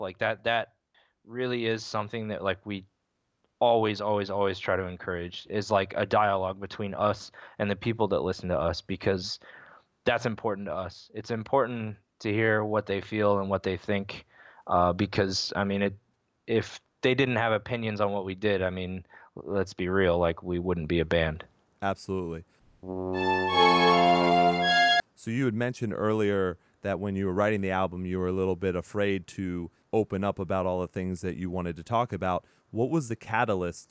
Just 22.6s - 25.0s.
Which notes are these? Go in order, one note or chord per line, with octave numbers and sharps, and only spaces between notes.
F#2
A5
F2 A4 G#5 C#6
F5
F5 G#6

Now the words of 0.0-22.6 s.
Like that that really is something that like we always always always try to encourage is like a dialogue between us and the people that listen to us because that's important to us it's important to hear what they feel and what they think uh, because i mean it if they didn't have opinions on what we did i mean let's be real like we wouldn't be a band absolutely